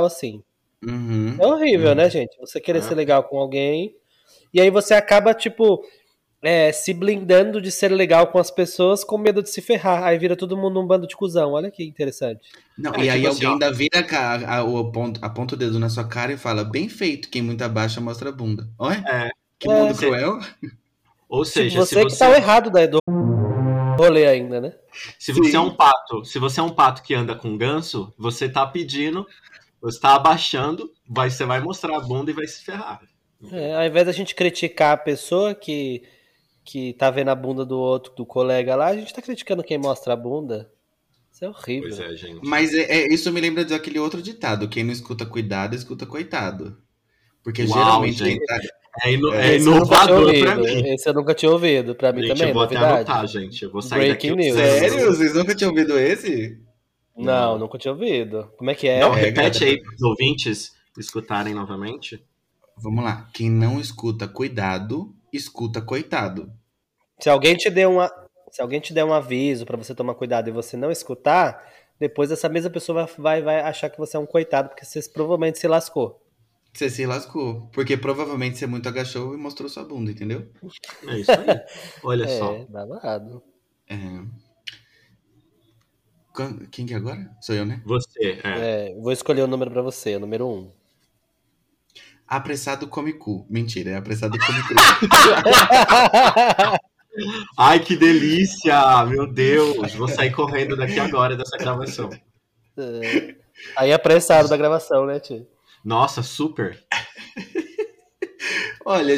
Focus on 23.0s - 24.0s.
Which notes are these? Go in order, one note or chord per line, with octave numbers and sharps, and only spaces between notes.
F3
A#2
G#2
C3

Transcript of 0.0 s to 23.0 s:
assim. Uhum. É horrível, né, gente? Você querer É. ser legal com alguém. E aí você acaba, tipo, é, se blindando de ser legal com as pessoas com medo de se ferrar. Aí vira todo mundo um bando de cuzão. Olha que interessante. Não, É, e aí tipo assim, alguém ó. ainda vira a, a- o ponto, aponta o dedo na sua cara e fala: bem feito, quem muito abaixa mostra a bunda. Olha, É. que É. mundo cruel. Ou seja, Tipo, você, se que você, tá o errado da- do